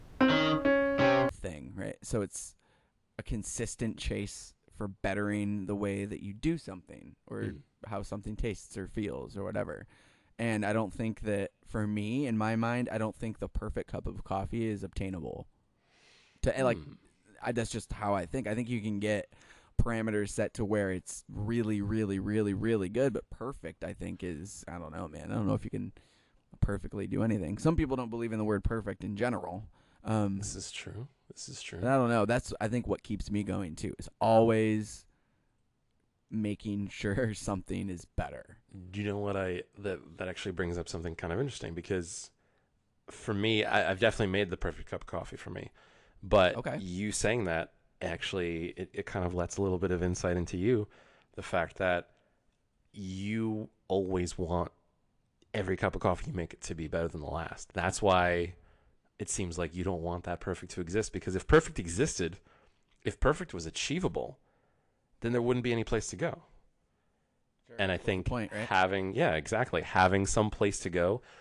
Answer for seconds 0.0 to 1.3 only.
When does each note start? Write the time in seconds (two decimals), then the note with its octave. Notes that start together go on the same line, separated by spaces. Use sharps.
0.21 C4
0.29 D#3 C#4
0.65 C#4
0.99 C3 C#4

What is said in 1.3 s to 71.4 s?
thing right so it's a consistent chase for bettering the way that you do something or Mm. how something tastes or feels or whatever and i don't think that for me in my mind i don't think the perfect cup of coffee is obtainable to and, like Mm. I, that's just how I think. I think you can get parameters set to where it's really, really, really, really good, but perfect. I think is I don't know, man. I don't know if you can perfectly do anything. Some people don't believe in the word perfect in general. Um, This is true. This is true. I don't know. That's I think what keeps me going too. Is always making sure something is better. Do you know what I that that actually brings up something kind of interesting because for me, I, I've definitely made the perfect cup of coffee for me. But Okay. you saying that actually it, it kind of lets a little bit of insight into you. The fact that you always want every cup of coffee you make it to be better than the last. That's why it seems like you don't want that perfect to exist because if perfect existed, if perfect was achievable, then there wouldn't be any place to go. And I think point, right? having yeah, exactly, having some place to go,